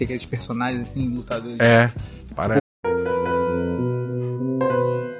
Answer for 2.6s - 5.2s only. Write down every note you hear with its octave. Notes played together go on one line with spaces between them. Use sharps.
F2 A#4
B4
F2
B4
F2
B2
B2
C3
C5
B2 B4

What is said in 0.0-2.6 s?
Aqueles personagens assim, lutadores. É, parece.